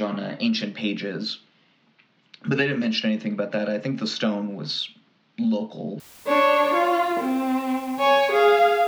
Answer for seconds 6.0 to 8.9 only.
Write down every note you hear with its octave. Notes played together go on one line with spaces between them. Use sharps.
D4 C#5
F4
C4
C#5 G#5
G#4 F5